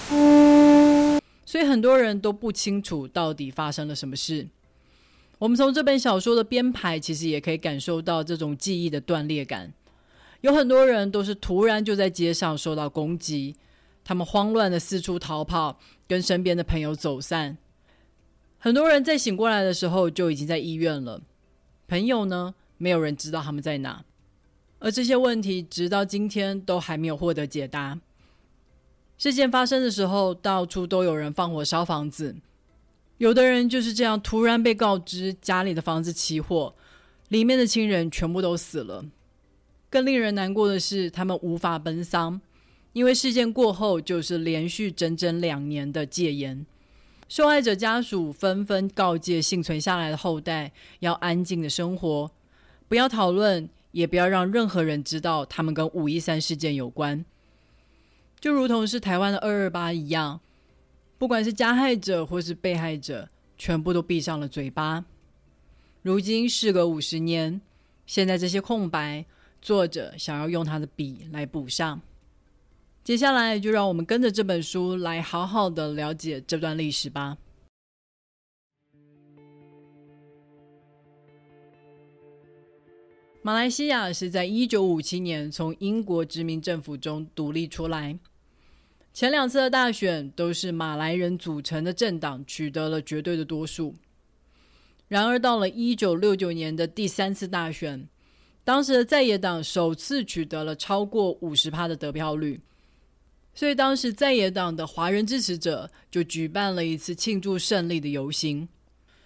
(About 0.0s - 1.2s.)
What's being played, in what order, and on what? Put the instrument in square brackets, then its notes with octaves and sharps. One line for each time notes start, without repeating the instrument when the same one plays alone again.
[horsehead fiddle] D4